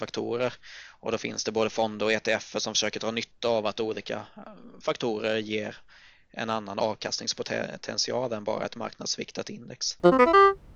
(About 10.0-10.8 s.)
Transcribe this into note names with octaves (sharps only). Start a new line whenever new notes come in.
F3
C4
B3
E4
G4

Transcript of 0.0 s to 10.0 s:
faktorer och då finns det både fonder och ETF som försöker dra nytta av att olika eh, faktorer ger en annan avkastningspotential än bara ett marknadsviktat index.